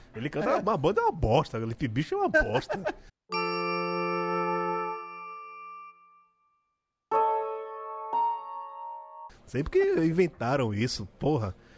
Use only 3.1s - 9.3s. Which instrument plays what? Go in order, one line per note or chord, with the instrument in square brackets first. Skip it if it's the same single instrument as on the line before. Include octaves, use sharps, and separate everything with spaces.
[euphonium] F3 [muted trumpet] A4 [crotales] D6 D7
[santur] A4 C#5 D#5
A#5